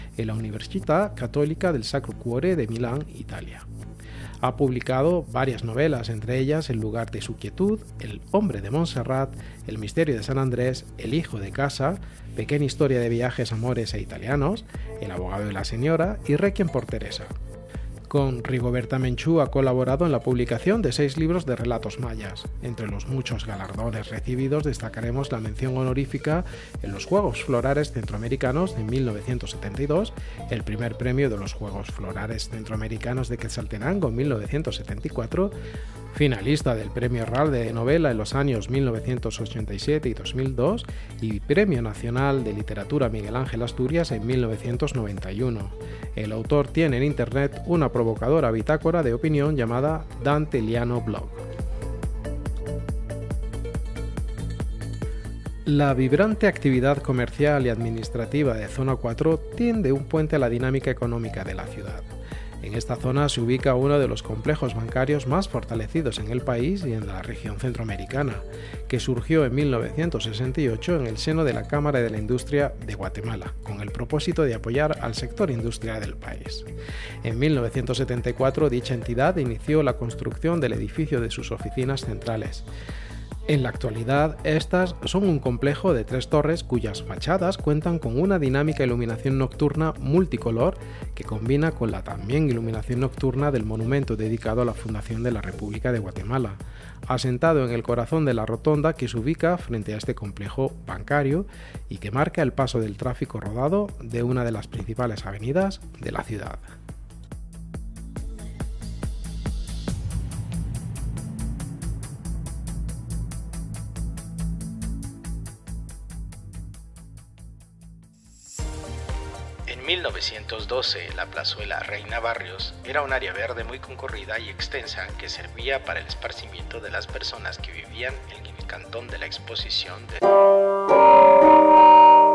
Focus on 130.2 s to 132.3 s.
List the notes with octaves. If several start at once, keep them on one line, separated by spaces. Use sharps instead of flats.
G3 D#5 F5
G3 C#4 A#4 B5
D#4 A#5 C#6 D6
G5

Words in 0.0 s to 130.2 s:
en la Universidad Católica del Sacro Cuore de Milán, Italia. Ha publicado varias novelas, entre ellas El lugar de su quietud, El hombre de Montserrat, El misterio de San Andrés, El hijo de casa, Pequeña historia de viajes, amores e italianos, El abogado de la señora y Requiem por Teresa. Con Rigoberta Menchú ha colaborado en la publicación de seis libros de relatos mayas. Entre los muchos galardones recibidos destacaremos la mención honorífica en los Juegos Florales Centroamericanos de 1972, el primer premio de los Juegos Florales Centroamericanos de Quetzaltenango en 1974, finalista del Premio RAL de Novela en los años 1987 y 2002 y Premio Nacional de Literatura Miguel Ángel Asturias en 1991. El autor tiene en Internet una provocadora bitácora de opinión llamada Dante Liano Blog. La vibrante actividad comercial y administrativa de Zona 4 tiende un puente a la dinámica económica de la ciudad. En esta zona se ubica uno de los complejos bancarios más fortalecidos en el país y en la región centroamericana, que surgió en 1968 en el seno de la Cámara de la Industria de Guatemala, con el propósito de apoyar al sector industrial del país. En 1974 dicha entidad inició la construcción del edificio de sus oficinas centrales. En la actualidad, estas son un complejo de tres torres cuyas fachadas cuentan con una dinámica iluminación nocturna multicolor que combina con la también iluminación nocturna del monumento dedicado a la fundación de la República de Guatemala, asentado en el corazón de la rotonda que se ubica frente a este complejo bancario y que marca el paso del tráfico rodado de una de las principales avenidas de la ciudad. 1912, la plazuela Reina Barrios era un área verde muy concurrida y extensa que servía para el esparcimiento de las personas que vivían en el cantón de la exposición de